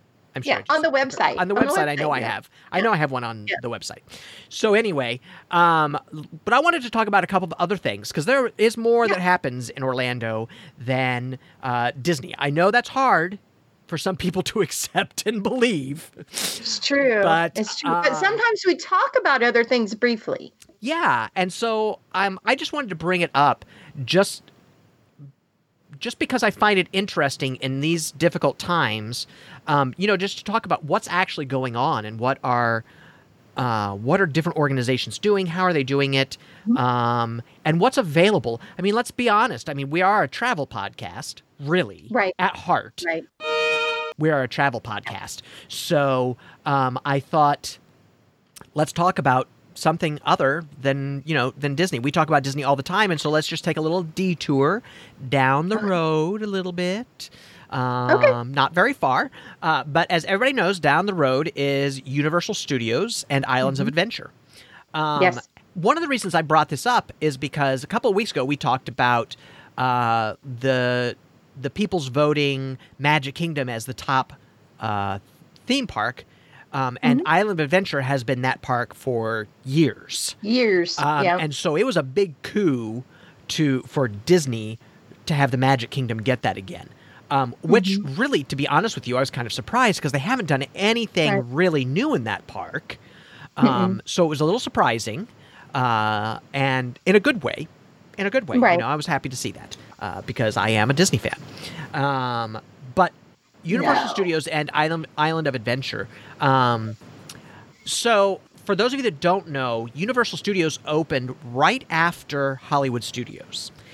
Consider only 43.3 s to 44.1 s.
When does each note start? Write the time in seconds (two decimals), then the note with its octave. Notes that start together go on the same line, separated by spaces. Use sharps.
43.42 A#4 D#5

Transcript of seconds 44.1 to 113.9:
we are a travel podcast. So um, I thought let's talk about something other than you know than Disney. We talk about Disney all the time, and so let's just take a little detour down the road a little bit. Um, Not very far, uh, but as everybody knows, down the road is Universal Studios and Islands of Adventure. Um, Yes. One of the reasons I brought this up is because a couple of weeks ago we talked about uh, the the people's voting Magic Kingdom as the top uh, theme park, um, and Island of Adventure has been that park for years. Years. Um, yeah. And so it was a big coup to for Disney to have the Magic Kingdom get that again. Um, which really, to be honest with you, I was kind of surprised because they haven't done anything Right. really new in that park. Um, so it was a little surprising, uh, and in a good way. In a good way, you Right. know, I was happy to see that uh, because I am a Disney fan. Universal No. Studios and Island Island of Adventure. Um, so, for those of you that don't know, Universal Studios opened right after Hollywood Studios,